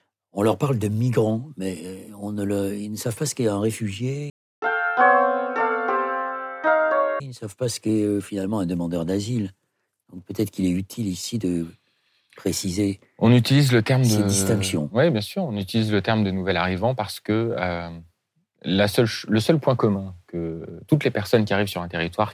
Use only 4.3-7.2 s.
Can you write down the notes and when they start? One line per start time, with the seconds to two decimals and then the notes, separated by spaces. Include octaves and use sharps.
4.62 A4 F5 G5
4.97 B3 C4 C#5
5.56 A4 D5 F5
5.88 C4 G4
6.64 D#4 F5
6.91 C#5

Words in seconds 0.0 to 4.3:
on leur parle de migrants, mais euh, ils ne savent pas ce qu'est un réfugié,